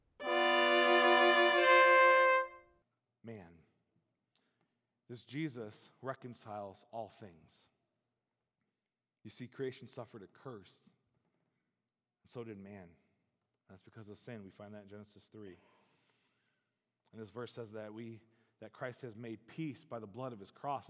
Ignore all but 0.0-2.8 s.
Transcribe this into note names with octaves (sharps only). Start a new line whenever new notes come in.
B3 F4 D5
C5